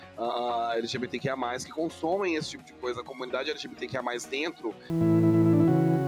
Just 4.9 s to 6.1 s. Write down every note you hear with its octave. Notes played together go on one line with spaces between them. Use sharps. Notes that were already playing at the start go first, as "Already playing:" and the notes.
Already playing: E3
A2 E4
E4
E3
E4
D4
E4
C#3 F#4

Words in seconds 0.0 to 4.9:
ah, LGBTQIA+, que consomem esse tipo de coisa. A comunidade LGBTQIA+, dentro